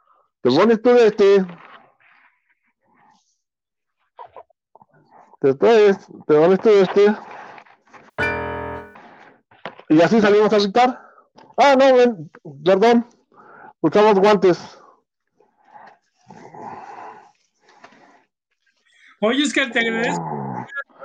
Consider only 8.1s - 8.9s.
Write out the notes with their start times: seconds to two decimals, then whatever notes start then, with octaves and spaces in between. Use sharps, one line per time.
8.18 E1 F#6 A6 D7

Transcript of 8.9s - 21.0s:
y así salimos a gritar ah no ven, perdón usamos guantes. Oye es que te agradezco